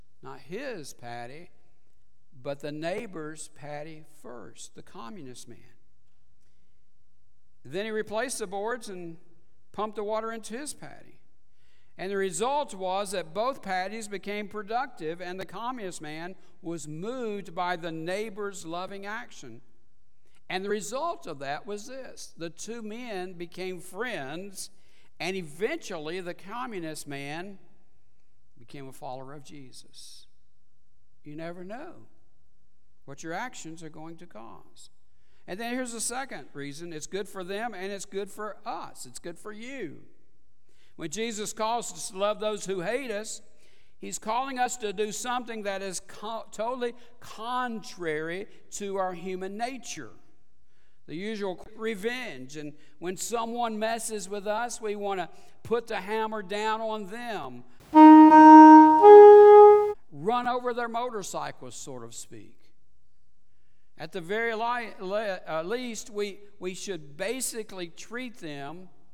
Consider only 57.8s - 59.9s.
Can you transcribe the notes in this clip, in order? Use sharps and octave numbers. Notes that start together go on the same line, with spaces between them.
D#4
D#4
G#4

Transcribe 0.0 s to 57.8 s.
not his paddy, but the neighbor's paddy first, the communist man. Then he replaced the boards and pumped the water into his paddy. And the result was that both paddies became productive, and the communist man was moved by the neighbor's loving action. And the result of that was this the two men became friends, and eventually the communist man became a follower of Jesus. You never know what your actions are going to cause. And then here's the second reason it's good for them and it's good for us, it's good for you. When Jesus calls us to love those who hate us, He's calling us to do something that is co- totally contrary to our human nature. The usual revenge. And when someone messes with us, we want to put the hammer down on them,